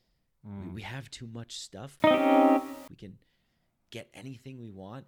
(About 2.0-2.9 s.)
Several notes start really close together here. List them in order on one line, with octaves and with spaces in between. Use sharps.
D#4 D#5 C4 G4 C#4